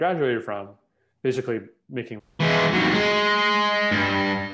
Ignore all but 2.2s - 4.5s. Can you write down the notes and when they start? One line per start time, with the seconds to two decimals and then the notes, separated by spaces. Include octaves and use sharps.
2.40 E3 G#3
2.73 D#2 F#3
2.94 G#3
3.92 G2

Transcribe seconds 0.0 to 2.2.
graduated from, basically making